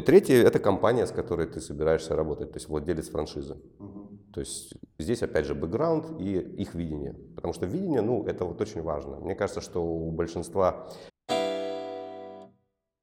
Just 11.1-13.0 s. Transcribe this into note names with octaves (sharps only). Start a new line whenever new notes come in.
G2 B3 E4 F5 D6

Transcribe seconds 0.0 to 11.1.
И третье– это компания, с которой ты собираешься работать, то есть владелец франшизы. Угу. То есть здесь опять же бэкграунд и их видение. Потому что видение, ну, это вот очень важно. Мне кажется, что у большинства